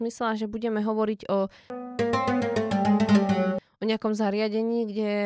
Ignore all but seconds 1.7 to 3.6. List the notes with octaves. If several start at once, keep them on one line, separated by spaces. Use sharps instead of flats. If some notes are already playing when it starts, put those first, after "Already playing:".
Already playing: B3
A#3
C4
B3
A#3
A3
G3
G#3
A3
G#3
G3
F#3